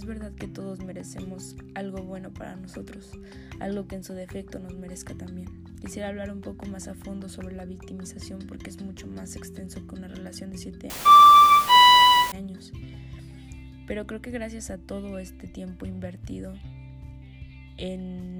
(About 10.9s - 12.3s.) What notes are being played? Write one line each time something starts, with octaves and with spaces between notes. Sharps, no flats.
D6
B5